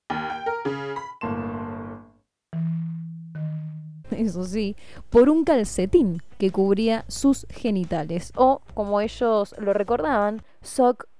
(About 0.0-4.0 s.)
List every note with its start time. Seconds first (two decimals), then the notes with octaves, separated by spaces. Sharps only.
0.10 D#2
0.30 G5
0.46 A#4
0.65 C#3
0.96 B5
1.21 G1 A2 A#3 A5 C6 E7
2.53 E3
3.35 D#3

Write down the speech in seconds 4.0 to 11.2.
eso sí, por un calcetín que cubría sus genitales, o como ellos lo recordaban, sock